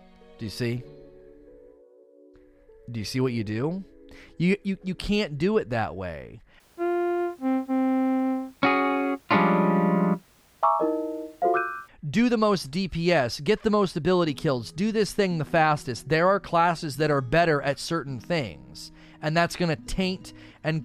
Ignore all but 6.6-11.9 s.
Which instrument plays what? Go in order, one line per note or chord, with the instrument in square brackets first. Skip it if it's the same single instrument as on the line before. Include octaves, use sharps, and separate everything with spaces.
[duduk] F4
C4
C4
[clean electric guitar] C#4 F#4 G#4
F3 G3 G#3 C#4 D4 F4
[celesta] E5 G#5 A#5 C#6 D6 E6
D#4 E4 A#4 D#5
F4 F#4 A4 C5 F5
D6 E6 F#6 G6 D#7